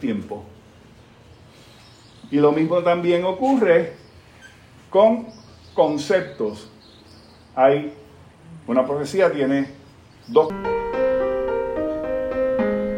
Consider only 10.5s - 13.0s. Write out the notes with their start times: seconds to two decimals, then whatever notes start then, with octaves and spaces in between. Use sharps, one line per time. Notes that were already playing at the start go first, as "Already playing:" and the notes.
Already playing: G3
10.64 A#4
10.93 C4
11.20 G4
11.48 A#4
11.76 D#4
12.04 C4
12.31 C4
12.59 G#3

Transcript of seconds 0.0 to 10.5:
tiempo. Y lo mismo también ocurre con conceptos. Hay una profecía tiene dos